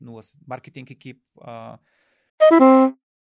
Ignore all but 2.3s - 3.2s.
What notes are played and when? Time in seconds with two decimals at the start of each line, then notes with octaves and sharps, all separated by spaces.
2.41 D#5
2.50 E4
2.60 C4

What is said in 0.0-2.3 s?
0 маркетинг екип, а,